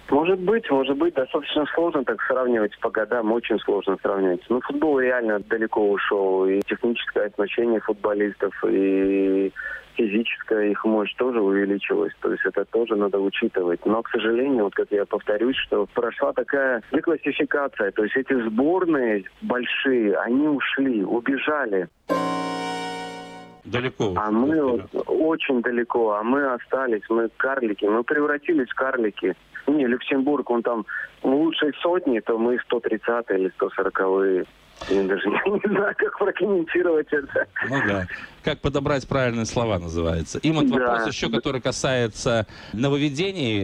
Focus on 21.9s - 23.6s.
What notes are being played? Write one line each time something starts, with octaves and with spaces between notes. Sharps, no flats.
A#1 C#4 D#4 A#4 C5 C#5 F#5